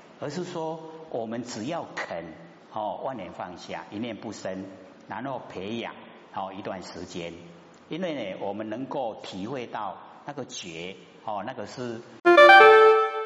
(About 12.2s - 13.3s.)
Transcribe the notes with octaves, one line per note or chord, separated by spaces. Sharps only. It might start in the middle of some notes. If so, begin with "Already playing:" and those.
F4
D5
G5
A4